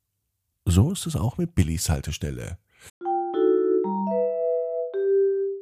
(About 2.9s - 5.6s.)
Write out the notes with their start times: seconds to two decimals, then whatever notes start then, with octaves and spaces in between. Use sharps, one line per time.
3.01 F4 G5
3.34 D#4 E4 F#4 A4
3.84 G3 A#5
4.07 B4 E5
4.94 G4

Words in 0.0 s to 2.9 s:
So ist es auch mit Billys Haltestelle.